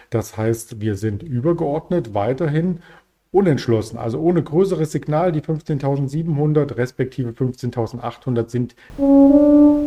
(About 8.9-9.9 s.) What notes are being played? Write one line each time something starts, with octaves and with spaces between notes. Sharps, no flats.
C#4
D4